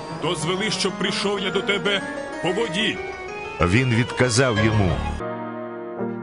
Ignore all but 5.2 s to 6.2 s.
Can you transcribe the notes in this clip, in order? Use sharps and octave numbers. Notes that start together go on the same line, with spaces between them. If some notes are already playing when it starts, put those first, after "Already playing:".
Already playing: A#2 F#3 A#3 D#4
A#2 G3 A#3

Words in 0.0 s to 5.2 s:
то звели, щоб прийшов я до тебе по воді. Він відказав йому,